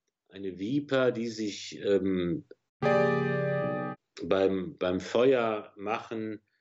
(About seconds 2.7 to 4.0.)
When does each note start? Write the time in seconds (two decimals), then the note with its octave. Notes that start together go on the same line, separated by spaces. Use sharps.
2.82 C#3 F3 A#3 G4 G#4 D5
3.62 B1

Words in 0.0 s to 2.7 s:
eine Viper, die sich ähm,